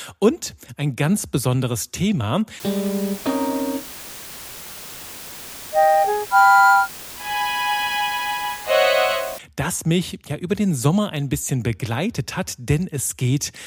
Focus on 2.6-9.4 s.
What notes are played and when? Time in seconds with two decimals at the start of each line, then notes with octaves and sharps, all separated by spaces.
2.65 G3 G#3
3.26 C4 C#4 D#4 A#4 C#5 D#5
5.73 D#5 G5
6.06 G#4
6.31 G5 B5 F6
7.21 G#5 B5
8.68 C5 C#5 D#5 E5 F#5